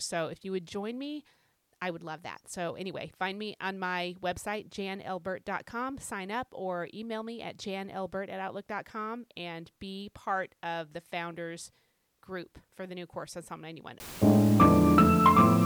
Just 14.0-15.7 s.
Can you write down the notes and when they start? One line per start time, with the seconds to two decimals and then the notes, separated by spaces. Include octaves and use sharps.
14.21 A2 G#3 D4
14.60 E2 D3 F3 G#3 D4 D6
14.98 F2 D3 A3 E6
15.26 C6
15.36 A2 F3 B3 E4 D6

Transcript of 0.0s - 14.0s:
So if you would join me, I would love that. So, anyway, find me on my website, janlburt.com, sign up, or email me at janelbert at outlook.com and be part of the founders group for the new course on Psalm 91.